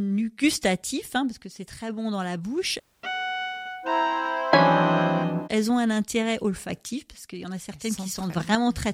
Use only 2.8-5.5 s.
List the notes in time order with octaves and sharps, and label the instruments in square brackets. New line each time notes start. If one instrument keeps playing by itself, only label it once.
[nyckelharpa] F#5
[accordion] C4 E4 C5 [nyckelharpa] A#5
[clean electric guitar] F2 E3 F#3 [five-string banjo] C#4 G#5 B5 [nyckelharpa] D4 D#5